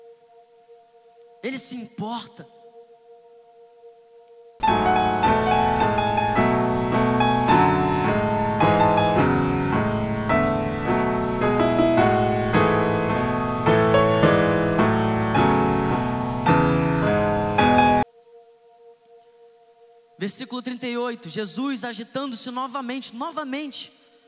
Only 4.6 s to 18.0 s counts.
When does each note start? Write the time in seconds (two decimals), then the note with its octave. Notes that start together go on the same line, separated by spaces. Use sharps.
4.63 A5
4.67 G#2 F#3 A3 G#5
4.86 F#5
4.96 G#5
5.23 E2 B2 A3 A5
5.47 F#5
5.51 G#5
5.80 A2 G#3 A5
5.98 G#5
6.17 G#5
6.35 B2 F#3 A3 E5
6.92 B2 A3
7.20 G#5
7.48 F#2 D3 F#3 A5
8.04 A2 G#3
8.60 G#2 E3 G#3 G#5
8.80 A5
8.97 G#5
9.16 E2 C#3 F#3
9.72 A2 G#3
10.29 E2 D3 A3 E5
10.85 B2 F#3 A3
11.41 B2 G#3 G#4
11.60 E4
11.79 E4
11.97 A2 G#3 F#4
12.53 G#2 E3 A3 G#4
13.09 A3
13.14 B2
13.66 A2 E3 A3 A4
13.94 C#5
14.22 G#2 E3 G#3 D5
14.78 A2 F#3 A3
15.35 E2 C#3 F#3 A3 G#5
15.91 B2 A3
16.46 E2 C#3 E3 A5
17.02 G#2 G#3
17.58 E2 B2 G#3 G#5
17.78 G#5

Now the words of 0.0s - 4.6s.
Ele se importa.